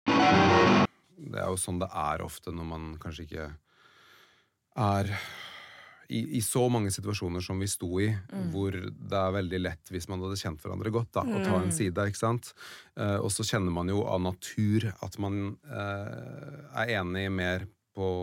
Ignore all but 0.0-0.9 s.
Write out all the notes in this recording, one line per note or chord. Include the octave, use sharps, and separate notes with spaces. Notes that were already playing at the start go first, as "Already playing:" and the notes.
C#4 D4 E4 B4
D5 F#5
F#2 D#3 G4
F4 A#4 C5 C#5
D3 F#3 G3 A3 B3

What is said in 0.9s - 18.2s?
Det er jo sånn det er ofte når man kanskje ikke er i, i så mange situasjoner som vi sto i, hvor det er veldig lett, hvis man hadde kjent hverandre godt, da, å ta en side. ikke sant? Eh, og så kjenner man jo av natur at man eh, er enig mer på